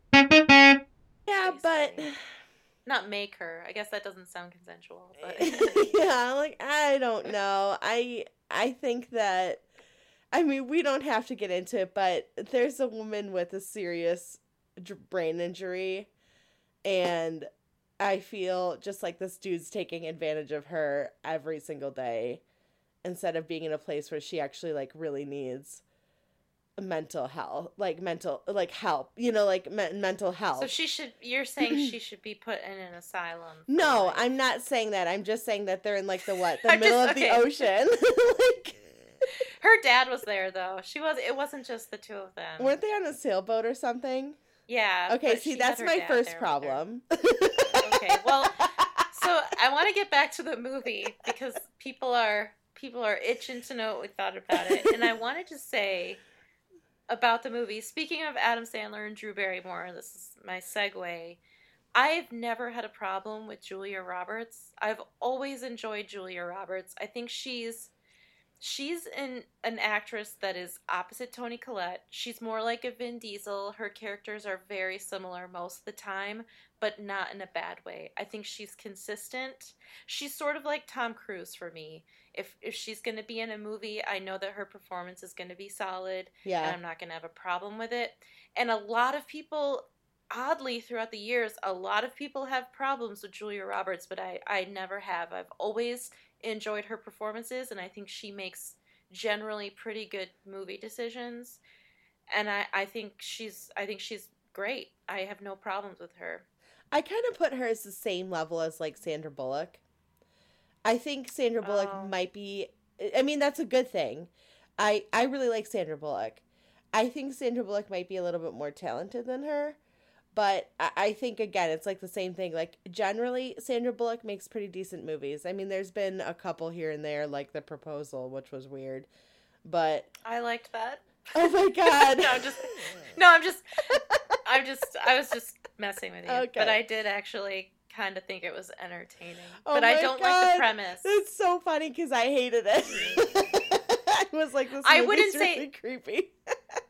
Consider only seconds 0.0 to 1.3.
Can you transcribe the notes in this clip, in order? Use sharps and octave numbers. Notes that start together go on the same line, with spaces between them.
C#4
D#4
C#4